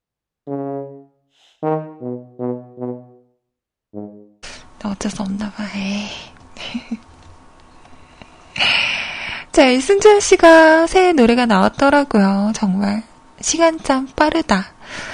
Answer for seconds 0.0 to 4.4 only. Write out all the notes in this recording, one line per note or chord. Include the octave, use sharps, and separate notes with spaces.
C#3
D#3
B2
B2
B2
G#2